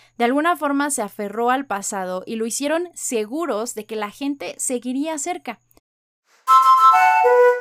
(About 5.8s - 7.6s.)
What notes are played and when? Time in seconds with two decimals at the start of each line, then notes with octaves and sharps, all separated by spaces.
6.48 C6 E6
6.62 C6 E6
6.78 C6 E6
6.92 F#5 A5
7.23 B4